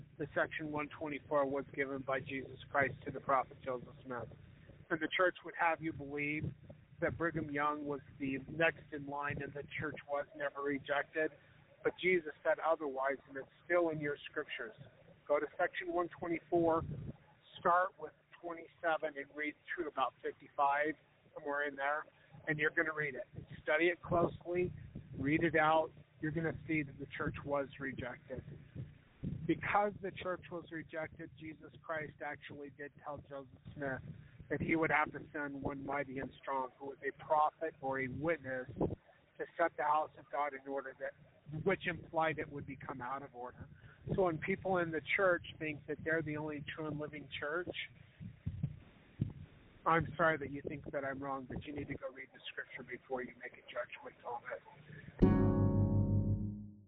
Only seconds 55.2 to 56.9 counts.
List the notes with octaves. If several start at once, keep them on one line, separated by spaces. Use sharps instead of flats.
G1 G#2 F#3 C#4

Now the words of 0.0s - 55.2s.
the Section 124 was given by Jesus Christ to the prophet Joseph Smith. And the church would have you believe that Brigham Young was the next in line and the church was never rejected. But Jesus said otherwise, and it's still in your scriptures. Go to Section 124, start with 27 and read through about 55, somewhere in there, and you're going to read it. Study it closely, read it out, you're going to see that the church was rejected. Because the church was rejected, Jesus Christ actually did tell Joseph Smith that he would have to send one mighty and strong who was a prophet or a witness to set the house of God in order that which implied it would become out of order. So when people in the church think that they're the only true and living church, I'm sorry that you think that I'm wrong, but you need to go read the scripture before you make a judgment on it.